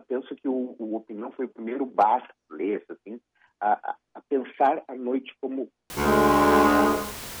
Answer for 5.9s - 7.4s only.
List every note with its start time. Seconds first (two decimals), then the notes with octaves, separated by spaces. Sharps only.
5.97 D2 G#3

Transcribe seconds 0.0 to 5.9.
Eu penso que o, o Opinião foi o primeiro bar, lê assim, a, a, pensar a noite como